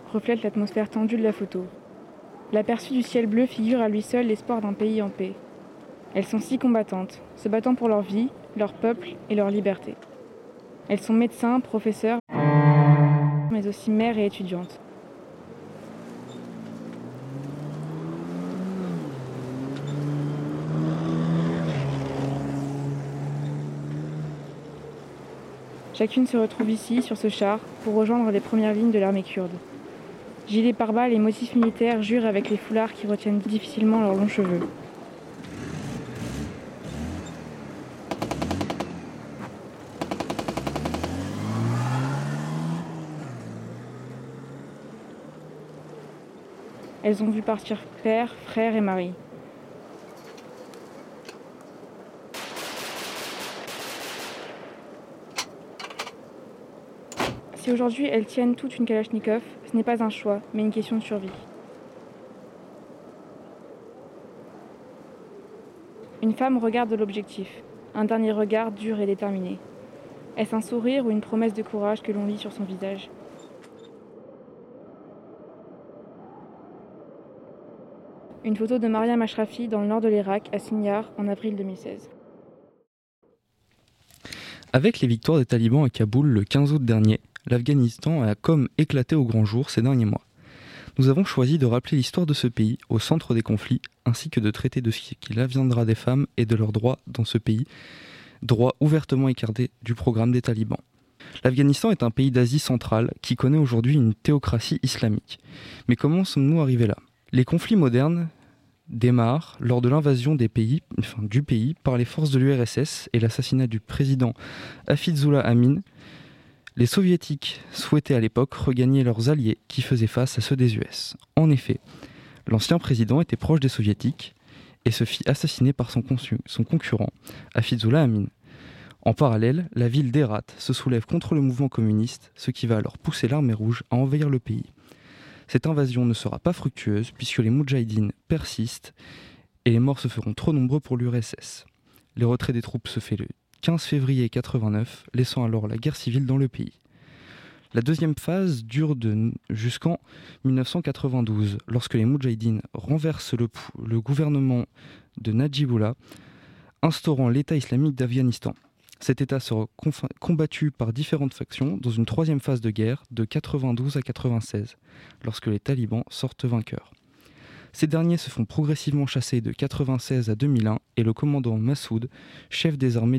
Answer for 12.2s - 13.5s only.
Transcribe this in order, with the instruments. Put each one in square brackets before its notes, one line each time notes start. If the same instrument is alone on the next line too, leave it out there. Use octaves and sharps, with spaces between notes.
[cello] D3 D#3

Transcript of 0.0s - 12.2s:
reflète l'atmosphère tendue de la photo. L'aperçu du ciel bleu figure à lui seul l'espoir d'un pays en paix. Elles sont six combattantes, se battant pour leur vie, leur peuple et leur liberté. Elles sont médecins, professeurs,